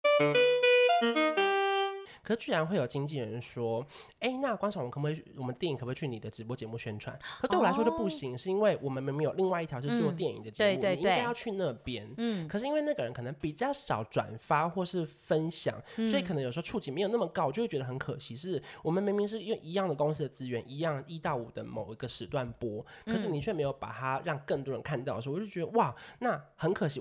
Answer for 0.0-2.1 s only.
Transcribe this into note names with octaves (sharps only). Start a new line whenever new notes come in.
D5
D3
B4
B4
F5
A#3
D#4
G4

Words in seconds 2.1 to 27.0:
可是居然会有经纪人说：“哎、欸，那关韶文可不可以我们电影？”可不可以去你的直播节目宣传？那对我来说就不行，是因为我们明明有另外一条是做电影的节目，你应该要去那边。嗯，可是因为那个人可能比较少转发或是分享，所以可能有时候触及没有那么高，我就会觉得很可惜。是我们明明是用一样的公司的资源，一样一到五的某一个时段播，可是你却没有把它让更多人看到的时候，我就觉得哇，那很可惜。